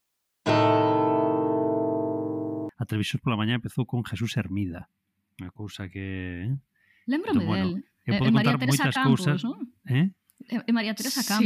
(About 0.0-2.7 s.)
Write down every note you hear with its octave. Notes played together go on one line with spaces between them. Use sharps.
A2 C3 D#3 A3 E4 A4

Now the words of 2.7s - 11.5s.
A televisión pola mañá empezou con Jesús Hermida, unha cousa que, eh? Lembrome entón, bueno, del. Eu eh, podo contar moitas cousas, ¿no? Eh? E María Teresa Campos.